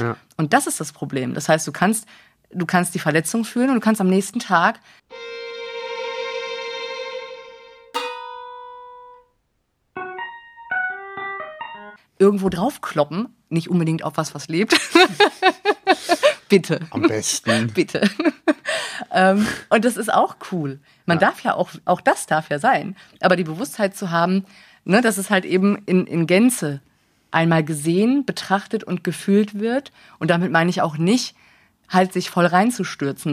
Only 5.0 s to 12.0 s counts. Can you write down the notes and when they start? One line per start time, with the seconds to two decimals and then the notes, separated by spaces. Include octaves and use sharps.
5.12 A#4 C5
7.94 B4 A#5 D#6
9.97 F#4
10.18 A#5
10.71 F#5
10.90 G4
11.17 G4
11.40 D#5
11.61 A#5
11.74 G#3